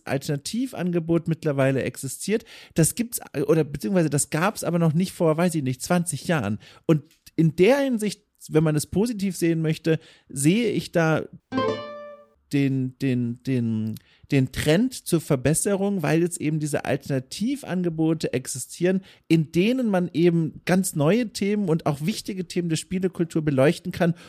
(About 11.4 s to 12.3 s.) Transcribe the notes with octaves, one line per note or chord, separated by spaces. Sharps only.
C4
C5
A4
D5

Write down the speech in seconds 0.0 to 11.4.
Alternativangebot mittlerweile existiert. Das gibt's oder beziehungsweise das gab's aber noch nicht vor, weiß ich nicht, 20 Jahren. Und in der Hinsicht, wenn man es positiv sehen möchte, sehe ich da